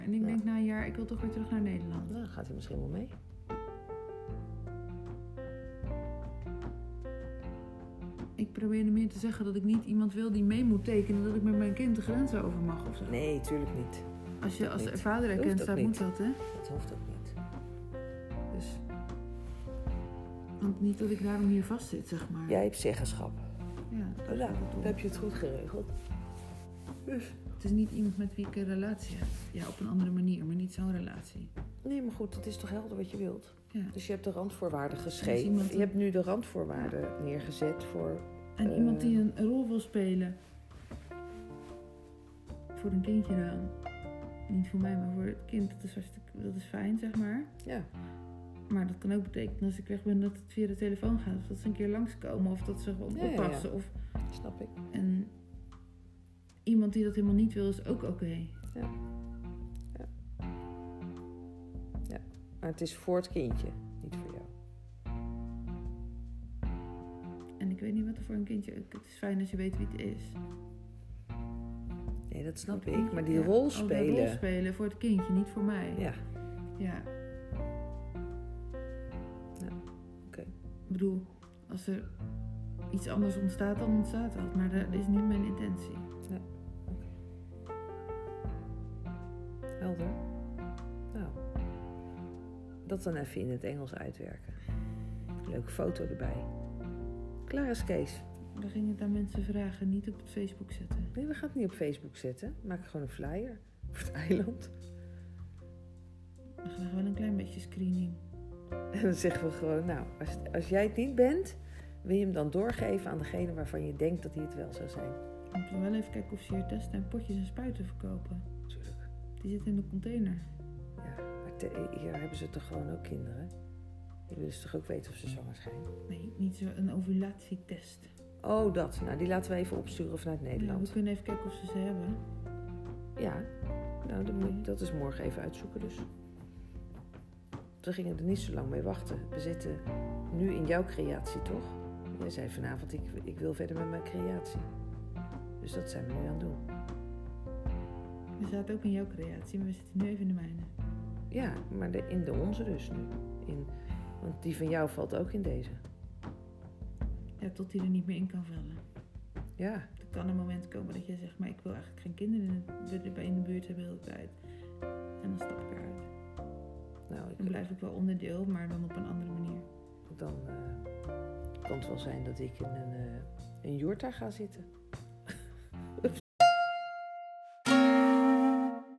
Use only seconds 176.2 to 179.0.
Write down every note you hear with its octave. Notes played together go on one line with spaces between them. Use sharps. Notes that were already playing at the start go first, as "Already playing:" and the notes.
F5
A#3 C4 A#4 C#5